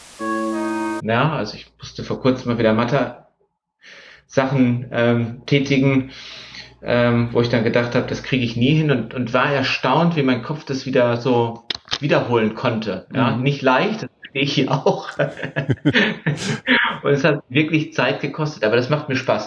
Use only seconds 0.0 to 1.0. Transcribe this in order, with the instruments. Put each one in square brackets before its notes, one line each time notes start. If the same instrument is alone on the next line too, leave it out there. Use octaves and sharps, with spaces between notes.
[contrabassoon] A2 [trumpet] C#5
[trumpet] D#4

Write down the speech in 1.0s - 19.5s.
Ja, also ich musste vor kurzem mal wieder Mathe Sachen ähm, tätigen, ähm, wo ich dann gedacht habe, das kriege ich nie hin und, und war erstaunt, wie mein Kopf das wieder so wiederholen konnte. Ja, mhm. nicht leicht, ich hier auch. und es hat wirklich Zeit gekostet, aber das macht mir Spaß.